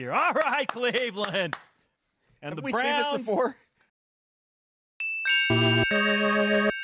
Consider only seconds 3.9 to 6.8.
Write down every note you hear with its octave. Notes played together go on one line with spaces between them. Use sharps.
E7
G6 C#7 F7
A#2 E4 G4
G#3 C#5 D#5 G6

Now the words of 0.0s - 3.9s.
year. All right, Cleveland. And Have the we Browns, seen this before?